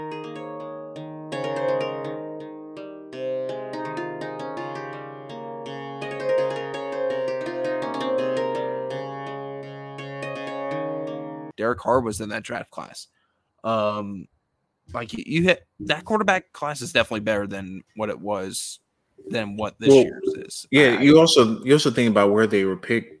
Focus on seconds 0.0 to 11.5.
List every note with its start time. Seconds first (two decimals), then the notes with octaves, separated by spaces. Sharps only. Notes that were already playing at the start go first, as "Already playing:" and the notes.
Already playing: D#3 A#4
0.11 G#4
0.24 A#3
0.36 C#5
0.60 G#3
0.96 D#3
1.32 C#3 C#5
1.44 A#4
1.56 C5
1.68 G#3
1.81 A#4
2.04 D#3
2.40 D#3
2.77 G3
3.13 C3
3.49 G#3
3.73 D#4
3.85 D#3
3.97 F4
4.21 G#3 D#4
4.39 C#4
4.57 C#3 F4
4.75 G4
4.93 G3
5.29 A#3
5.66 C#3
6.01 G#3 D#5
6.11 C#5
6.20 C5
6.29 A#4
6.38 C#3 G#4
6.50 G#4
6.56 A#4
6.74 C#3 C#5
6.92 C5
7.10 C3 A#4
7.28 G4
7.41 D#4
7.46 C3 F4
7.64 D#4
7.82 A#3 C#4
7.94 C#4
8.00 C4
8.18 C3 G#4
8.37 A#4
8.55 G3
8.90 C#3
9.26 G#3
9.63 C#3
9.98 C#3 C#5
10.22 D#5
10.35 C#3
10.47 C#5
10.71 D#3
11.07 A#3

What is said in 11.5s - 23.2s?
Derek Carr was in that draft class. Um, like you, hit that quarterback class is definitely better than what it was than what this well, year's is. Yeah, I, you also you also think about where they were picked.